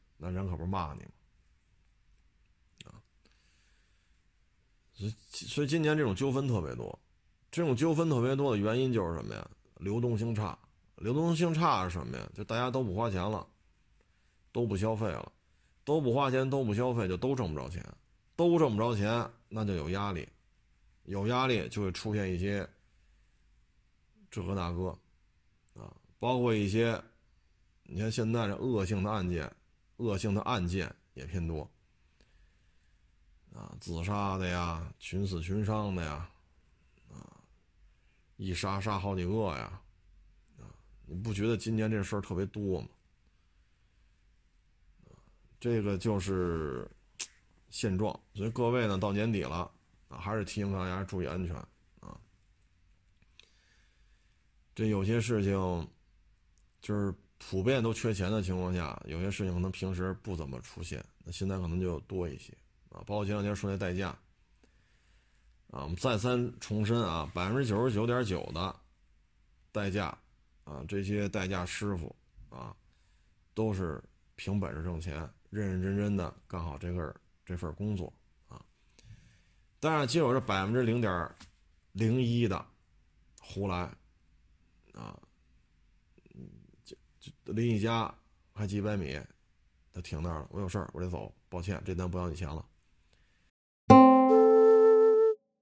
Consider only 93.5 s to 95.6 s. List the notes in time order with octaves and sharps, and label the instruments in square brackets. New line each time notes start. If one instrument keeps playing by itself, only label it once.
[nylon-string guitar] C4
[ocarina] A4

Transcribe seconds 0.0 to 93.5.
那人可不是骂你吗？所以，所以今年这种纠纷特别多，这种纠纷特别多的原因就是什么呀？流动性差，流动性差是什么呀？就大家都不花钱了，都不消费了，都不花钱，都不消费，就都挣不着钱，都挣不着钱，那就有压力，有压力就会出现一些这个那个，啊，包括一些，你看现在这恶性的案件，恶性的案件也偏多。啊，自杀的呀，群死群伤的呀，啊，一杀杀好几个呀，你不觉得今年这事儿特别多吗？这个就是现状，所以各位呢，到年底了啊，还是提醒大家注意安全啊。这有些事情就是普遍都缺钱的情况下，有些事情可能平时不怎么出现，那现在可能就多一些。啊，包括前两天说那代驾，啊，我们再三重申啊，百分之九十九点九的代驾，啊，这些代驾师傅啊，都是凭本事挣钱，认认真真的干好这份这份工作啊。但是，仅有这百分之零点零一的胡来，啊，就就离你家还几百米，他停那儿了，我有事儿，我得走，抱歉，这单不要你钱了。